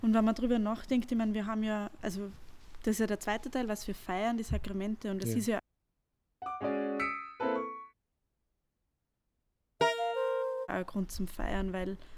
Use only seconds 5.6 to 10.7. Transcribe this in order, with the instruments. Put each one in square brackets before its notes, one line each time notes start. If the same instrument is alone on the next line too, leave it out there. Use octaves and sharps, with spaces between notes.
[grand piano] F#5 D6
G#3 C#4 F#4 G#4 D5
D#6 E6 B6 C#7 D7
A#3 C4 E4 A4 B4
C#6
[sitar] A#4 [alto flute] E5
[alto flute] F5
C5